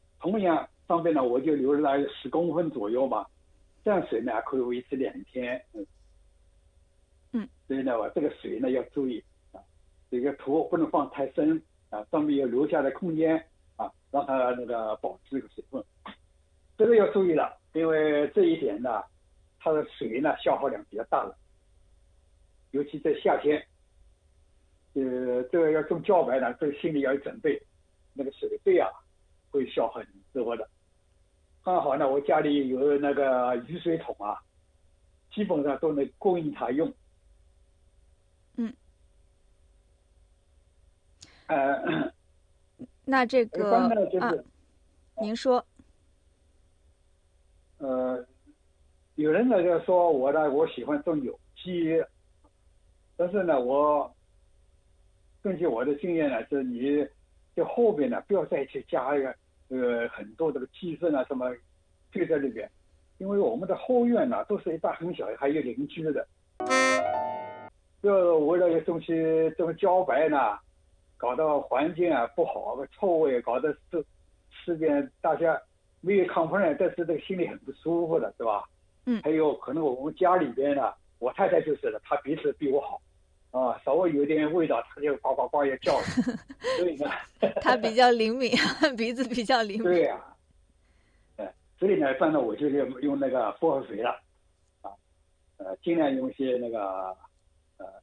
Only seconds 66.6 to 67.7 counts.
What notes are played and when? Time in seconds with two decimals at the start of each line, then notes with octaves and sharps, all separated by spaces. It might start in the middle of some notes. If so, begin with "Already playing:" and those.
Already playing: D#4 F#4 D#5 F#5
66.69 C4
66.90 D#5
66.98 F5
67.05 F#5
67.14 A5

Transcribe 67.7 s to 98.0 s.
要为了这东西这个茭白呢，搞到环境啊不好，臭味搞得这四边大家没有抗风呢，但是这个心里很不舒服的，是吧？嗯还有可能我们家里边呢，我太太就是的，她鼻子比我好，啊，稍微有点味道，她就呱呱呱要叫了，所以呢，她比较灵敏，鼻子比较灵敏。对呀、呃，所以呢，一般呢，我就用用那个薄荷肥了，啊，呃，尽量用一些那个呃